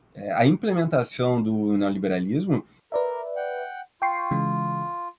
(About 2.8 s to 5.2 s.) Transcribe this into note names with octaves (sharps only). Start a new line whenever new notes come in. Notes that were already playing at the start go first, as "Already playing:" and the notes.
A#4 B4 D5 E5
F#5 G5
F4 G5 C#6 C7
C#3 E3 G#3